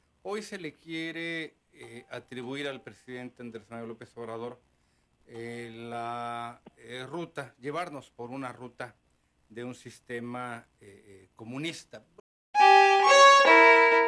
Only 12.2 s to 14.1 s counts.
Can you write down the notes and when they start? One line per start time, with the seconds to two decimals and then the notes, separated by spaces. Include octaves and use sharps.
12.55 G4 G#5
13.04 C#5 C#6
13.47 E4 A#4